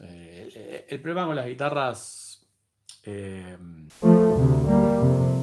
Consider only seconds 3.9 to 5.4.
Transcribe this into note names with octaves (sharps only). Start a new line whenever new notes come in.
F3 A3
D2 C3
G3 A#3
F2 C3